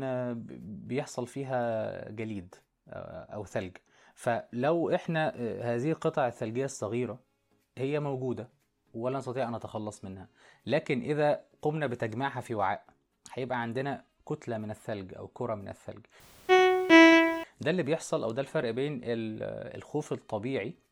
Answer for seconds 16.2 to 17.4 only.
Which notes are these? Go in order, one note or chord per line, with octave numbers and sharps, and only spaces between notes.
F#4
E4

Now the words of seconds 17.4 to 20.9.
ده اللي بيحصل أو ده الفرق بين ال- الخوف الطبيعي